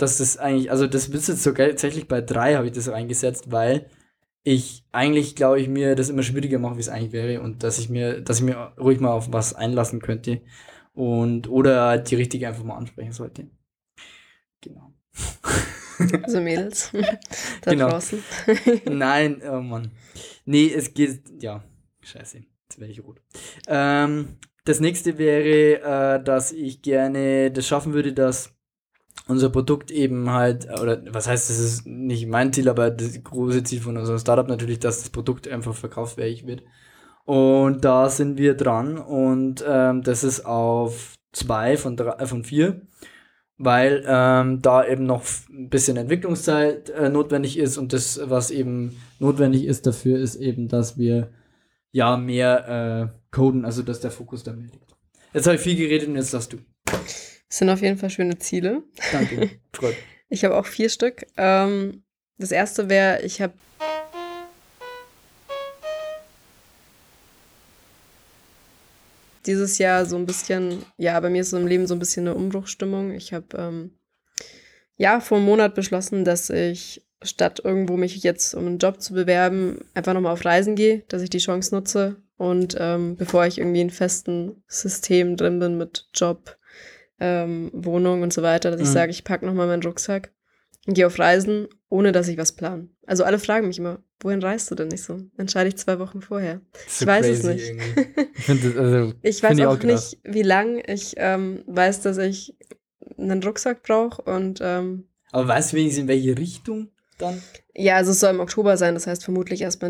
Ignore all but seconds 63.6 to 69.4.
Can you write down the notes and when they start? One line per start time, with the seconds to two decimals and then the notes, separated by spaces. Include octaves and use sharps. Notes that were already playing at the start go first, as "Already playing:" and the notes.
63.81 D#4
64.13 F4
64.81 B4
65.49 C#5
65.83 D#5